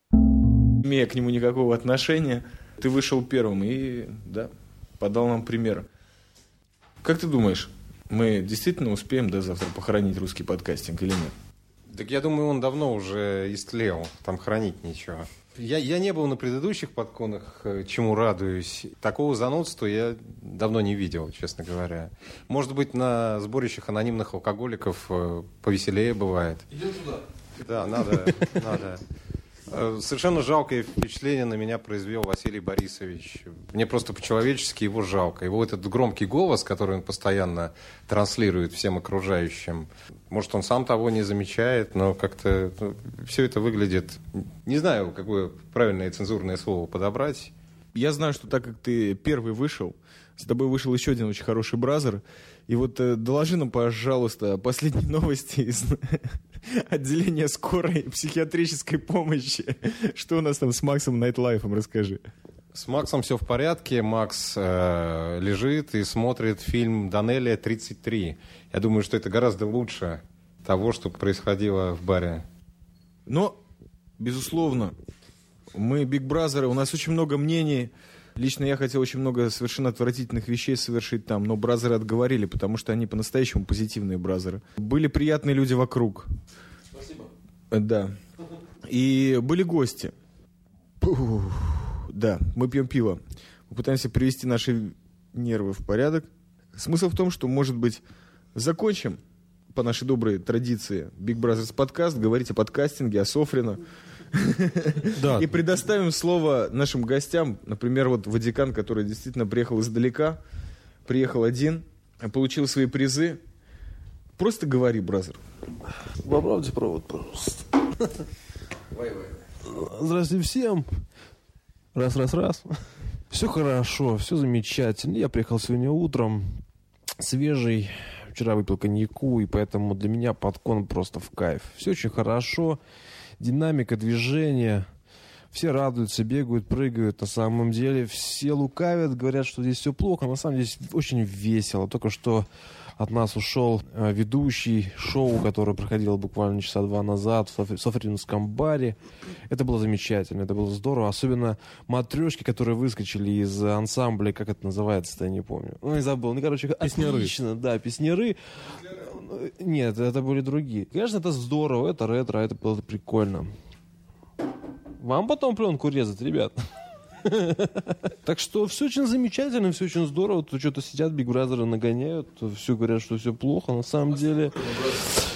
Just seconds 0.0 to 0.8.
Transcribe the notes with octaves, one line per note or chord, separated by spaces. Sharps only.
C2 A3 C4
A#2